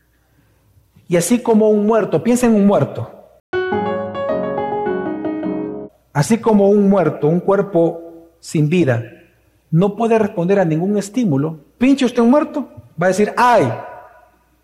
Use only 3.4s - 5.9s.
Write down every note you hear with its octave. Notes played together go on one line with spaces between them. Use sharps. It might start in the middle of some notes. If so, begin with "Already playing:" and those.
F#4
G#2 F#3 G#4
C#5
C#5
D#2 C#3 F#3 D#5
C#5
G#4
G#4
C#2 C#3 F#3 F#4
D#4
D#4
C#2 C#3 F#3 D#4